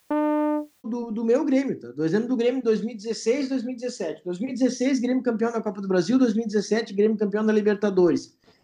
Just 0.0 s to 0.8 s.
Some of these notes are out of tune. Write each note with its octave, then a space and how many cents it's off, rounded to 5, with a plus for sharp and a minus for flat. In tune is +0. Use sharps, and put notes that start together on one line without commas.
D4 +40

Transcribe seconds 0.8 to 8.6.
do, do, meu Grêmio, tá? Dou exemplo do Grêmio 2016, 2017. 2016, Grêmio campeão da Copa do Brasil, 2017, Grêmio campeão da Libertadores.